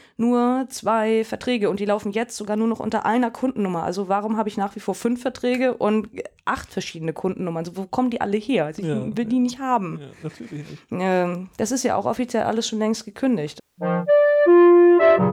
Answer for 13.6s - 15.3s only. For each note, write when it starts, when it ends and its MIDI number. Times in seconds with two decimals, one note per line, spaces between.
13.81 13.99 51
13.81 13.99 53
14.09 14.44 74
14.46 14.95 65
15.00 15.15 62
15.00 15.15 65
15.00 15.15 67
15.00 15.15 76
15.18 15.28 43
15.18 15.28 46
15.18 15.28 49
15.18 15.28 54